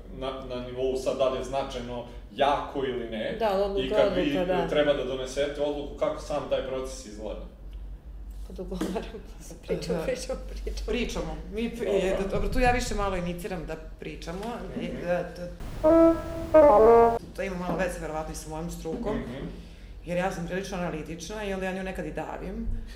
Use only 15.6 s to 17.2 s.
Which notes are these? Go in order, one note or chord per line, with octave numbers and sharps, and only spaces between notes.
D#4
E4
D#4
D4
G#3
A3
A#3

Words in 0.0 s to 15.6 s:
na, na nivou sad da li je značajno jako ili ne, Da, odluka, i kad vi odluka, da. treba da donesete odluku, kako sam taj proces izgleda? Pa dogovaram, pričam, Da. pričam, pričam. Pričamo. Mi, Dobro. je, da, dobro, tu ja više malo iniciram da pričamo. Mm da, to,